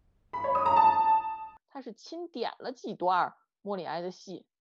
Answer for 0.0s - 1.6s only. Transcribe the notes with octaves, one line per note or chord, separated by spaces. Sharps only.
B5
C#5
D#6
A#5
A5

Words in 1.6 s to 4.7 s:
他是钦点了几段莫里埃的戏，